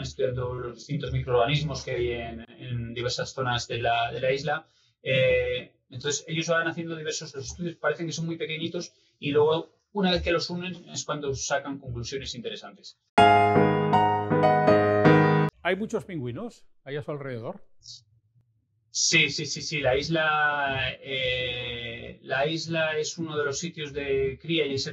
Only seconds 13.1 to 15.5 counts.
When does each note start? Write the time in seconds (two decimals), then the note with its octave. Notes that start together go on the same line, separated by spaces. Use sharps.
13.18 G#2 F5 G#5
13.55 D#3 G#3 B3
13.93 G#2 F#5 A#5
14.30 D#3 G#3 B3
14.43 D#5 F#5
14.67 G#2 D#5
15.04 D#3 G#3 B3